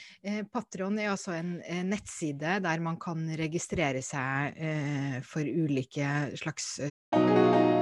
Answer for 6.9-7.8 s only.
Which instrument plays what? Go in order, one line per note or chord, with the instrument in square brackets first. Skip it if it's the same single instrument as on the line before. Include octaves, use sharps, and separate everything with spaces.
[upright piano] B2 F#3 D#4
G#4
F#4
F4
D#4